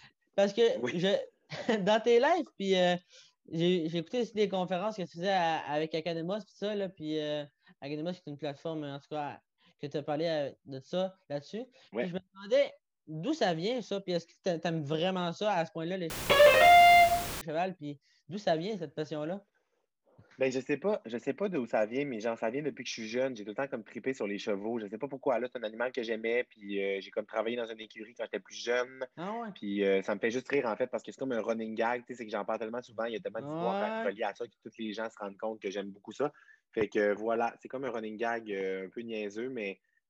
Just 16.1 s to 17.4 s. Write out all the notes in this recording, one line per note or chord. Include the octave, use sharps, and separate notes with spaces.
C#5
D5
C5
D#5
F5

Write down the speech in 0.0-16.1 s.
parce que je, dans tes lives, puis euh, j'ai écouté aussi des conférences que tu faisais avec Academos, puis ça, là, puis euh, Academos, c'est une plateforme, en tout cas, que tu as parlé euh, de ça là-dessus. Je me demandais d'où ça vient, ça, puis est-ce que tu aimes vraiment ça à ce point-là, les